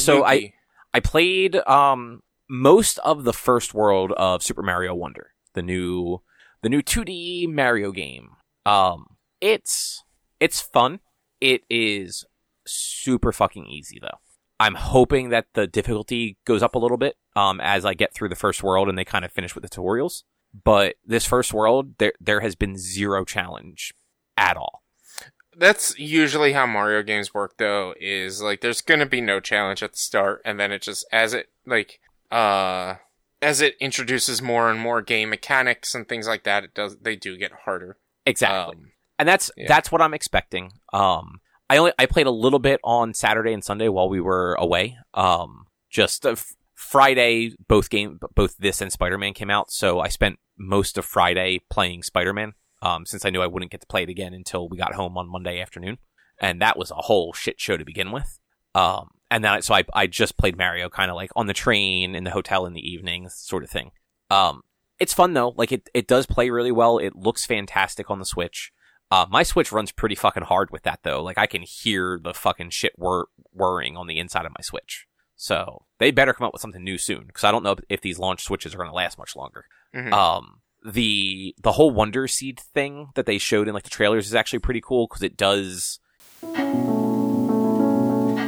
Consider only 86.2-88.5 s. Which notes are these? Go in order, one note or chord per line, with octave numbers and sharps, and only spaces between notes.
E4
C#4
B2
A3
E4
C#4
B2
A3
E4
C#4
B2
A3
C#4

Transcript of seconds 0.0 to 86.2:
So I I played um most of the first world of Super Mario Wonder, the new the new 2D Mario game. Um, it's it's fun. It is super fucking easy though. I'm hoping that the difficulty goes up a little bit um as I get through the first world and they kind of finish with the tutorials. But this first world, there there has been zero challenge at all. That's usually how Mario games work though, is like there's gonna be no challenge at the start and then it just as it like uh as it introduces more and more game mechanics and things like that, it does they do get harder. Exactly. Um, and that's Yeah. that's what I'm expecting. Um, I only I played a little bit on Saturday and Sunday while we were away. Um, just uh, f- Friday, both game, both this and Spider Man came out, so I spent most of Friday playing Spider Man. Um, since I knew I wouldn't get to play it again until we got home on Monday afternoon, and that was a whole shit show to begin with. Um, and then so I I just played Mario kind of like on the train in the hotel in the evening, sort of thing. Um, it's fun though. Like it, it does play really well. It looks fantastic on the Switch. Uh, my Switch runs pretty fucking hard with that though. Like I can hear the fucking shit whir- whirring on the inside of my Switch. So they better come up with something new soon because I don't know if these launch Switches are going to last much longer. mhm. Um, the the whole Wonder Seed thing that they showed in like the trailers is actually pretty cool because it does